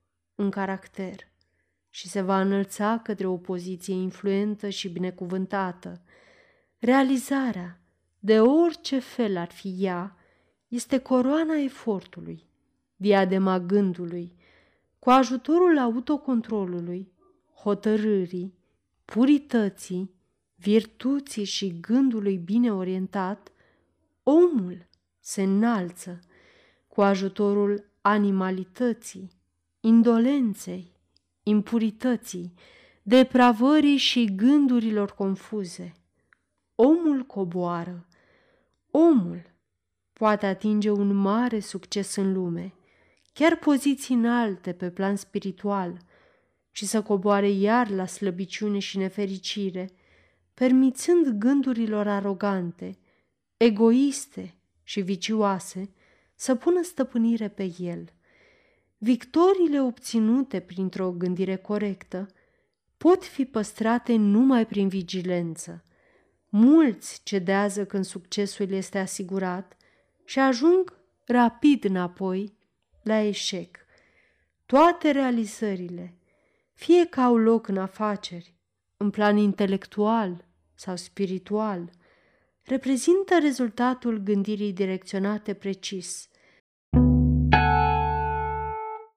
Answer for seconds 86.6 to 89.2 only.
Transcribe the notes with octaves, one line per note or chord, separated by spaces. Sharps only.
D2 B3
A4 F#5 G#5